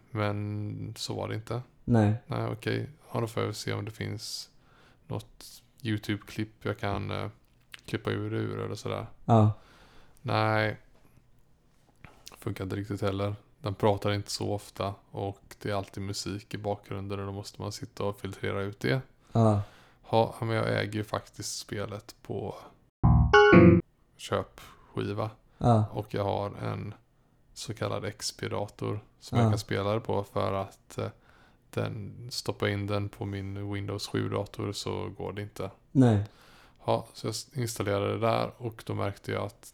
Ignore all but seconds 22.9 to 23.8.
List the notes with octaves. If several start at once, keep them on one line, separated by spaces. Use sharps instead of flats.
A#1 D#2
G#4 C#6 F6 F#6
F#2 A#2 E3 F3